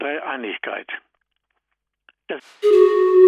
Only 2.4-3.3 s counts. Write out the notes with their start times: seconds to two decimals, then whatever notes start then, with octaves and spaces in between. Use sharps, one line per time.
2.63 G#4
2.72 F#4